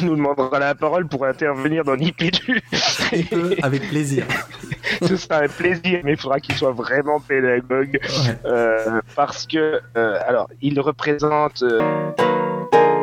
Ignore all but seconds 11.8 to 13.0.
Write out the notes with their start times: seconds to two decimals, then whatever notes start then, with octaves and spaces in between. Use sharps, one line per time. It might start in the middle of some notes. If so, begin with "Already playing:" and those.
Already playing: D#3 F#3 A#3 D5
12.19 D#3 F#3 A#3 B4
12.72 D3 F3 A#3 D#4 G#4 A#4